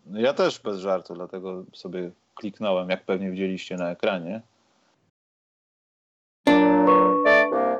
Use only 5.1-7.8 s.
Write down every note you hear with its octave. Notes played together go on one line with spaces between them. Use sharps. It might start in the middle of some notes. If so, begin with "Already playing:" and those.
A#2 F#3 D4
B4 C#6
A3 D5
C2 A#3